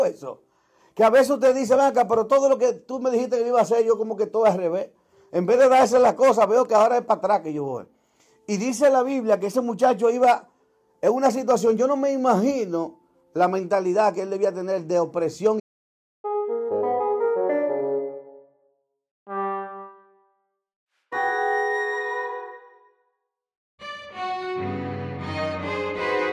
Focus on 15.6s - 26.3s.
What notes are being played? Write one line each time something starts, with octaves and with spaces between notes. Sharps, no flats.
G#4
A#3
G#2
B3
G#4
A#4
F#3
D4
C#3
C#3
G3
F#4 G#4 B4 G5 A#6
D5
F#4
G2 C#3 E3 B3
F#2 D#3 D#4 D#5
D4 G#4 C5
D#4 F#4 G#4 B4 C5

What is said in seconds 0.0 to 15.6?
eso? Que a veces usted dice, ven acá, pero todo lo que tú me dijiste que iba a hacer, yo como que todo al revés. En vez de darse las cosas, veo que ahora es para atrás que yo voy. Y dice la Biblia que ese muchacho iba en una situación, yo no me imagino la mentalidad que él debía tener de opresión